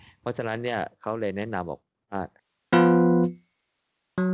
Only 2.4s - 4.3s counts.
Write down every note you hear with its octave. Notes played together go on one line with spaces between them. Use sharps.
F3 B3 F4 B4
F#3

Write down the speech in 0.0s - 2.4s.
เพราะฉะนั้นเนี่ยเขาเลยแนะนำบอกว่า